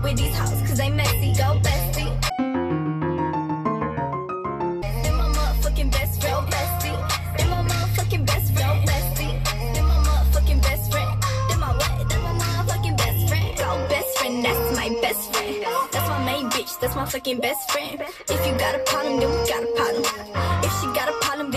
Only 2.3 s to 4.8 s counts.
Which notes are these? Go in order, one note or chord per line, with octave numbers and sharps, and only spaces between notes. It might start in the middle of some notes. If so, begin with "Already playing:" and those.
Already playing: F#5
C4
F2
D#3
D#3
F2
D#3 A#5
D#3 A5
D#3 A5
A3 C6
D#2 C6
C#3 A#5
F#3 C6
F#3 D#6
C#2 C6
F3 A5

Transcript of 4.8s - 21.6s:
They're my motherfucking best friend. Go bestie. They're my motherfucking best friend. Go bestie. They're my motherfucking best friend Go best friend, that's my best friend. That's my main bitch, that's my fucking best friend. If you got a problem, then we got a problem.